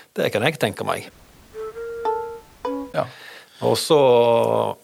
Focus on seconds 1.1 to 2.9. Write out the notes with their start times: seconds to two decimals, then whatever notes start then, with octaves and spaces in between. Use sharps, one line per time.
1.55 A4
1.74 A#4
2.05 A4
2.65 C#4 B4